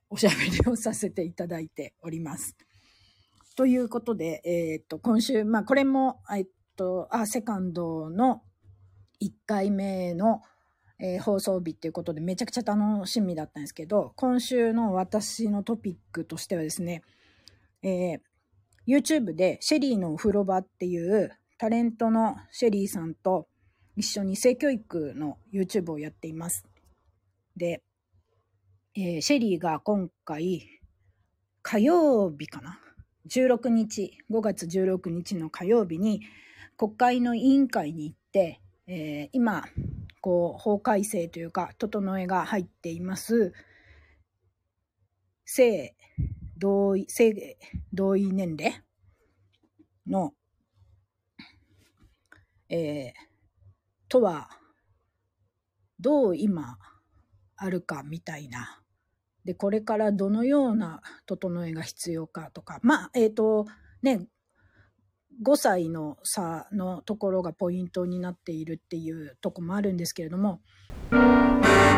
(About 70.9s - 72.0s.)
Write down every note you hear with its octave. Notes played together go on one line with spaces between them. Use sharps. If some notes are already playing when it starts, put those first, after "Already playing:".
A2 B3 C#4 D4 A#4
G2 D#3 F#3 G3 A3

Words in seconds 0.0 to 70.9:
おしゃべりをさせていただいております。ということで、えーっと、今週、まあ、これも、えっと、あ、セカンドの 1回目の、えー放送日っていうことでめちゃくちゃ楽しみだったんですけど、今週の私のトピックとしてはですね、えー YouTube でシェリーのお風呂場っていうタレントのシェリーさんと 一緒に性教育の YouTube をやっています。で、えーシェリーが今回火曜日かな？16日、5月16日の火曜日に 国会の委員会に行って、えー今、こう、法改正というか、整えが入っています、性同意、性同意年齢？の、えーとは、どう今あるかみたいなで、これからどのような整えが必要かとか、まあ、えっ、と、ね、5歳の差のところがポイントになっているっていうとこもあるんですけれども、